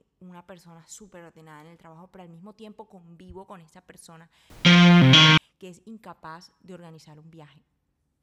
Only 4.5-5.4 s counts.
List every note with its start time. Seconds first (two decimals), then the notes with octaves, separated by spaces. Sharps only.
4.66 F3
5.01 C3
5.13 D#3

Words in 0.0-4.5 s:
una persona súper ordenada en el trabajo, pero al mismo tiempo convivo con esta persona